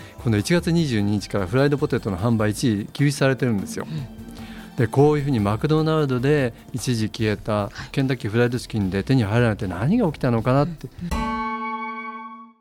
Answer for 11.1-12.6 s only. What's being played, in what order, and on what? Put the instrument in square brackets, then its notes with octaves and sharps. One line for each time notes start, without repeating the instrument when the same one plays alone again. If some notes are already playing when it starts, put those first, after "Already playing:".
[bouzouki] A3 [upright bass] A#3 [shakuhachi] A5 [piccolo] C#6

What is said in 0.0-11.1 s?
この1月22日からフライドポテトの販売一時休止されてるんですよ。でこういうふうにマクドナルドで一時消えたケンタッキーフライドチキンで手に入らないって何が起きたのかなって、